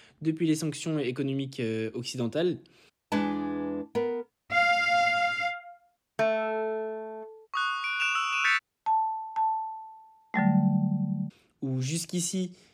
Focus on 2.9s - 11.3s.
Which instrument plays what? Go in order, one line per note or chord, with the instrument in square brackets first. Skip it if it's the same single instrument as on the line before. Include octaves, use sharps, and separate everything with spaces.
[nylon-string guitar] E2 G#3 D4 B4 A5
B3 A#4
[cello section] F5
[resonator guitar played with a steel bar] A3
[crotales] C#6 D#6 F#6
D7
F#6 D7 E7 F7
E6
D#7 E7
F#6 G6 A6 B6 C#7
[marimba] A5
A5
D3 F#3 G3 A3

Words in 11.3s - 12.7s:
où jusqu'ici,